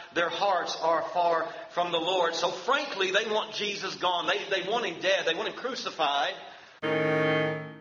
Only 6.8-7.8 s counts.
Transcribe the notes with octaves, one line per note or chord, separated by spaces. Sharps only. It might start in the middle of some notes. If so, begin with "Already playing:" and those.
A2 D#3 C#4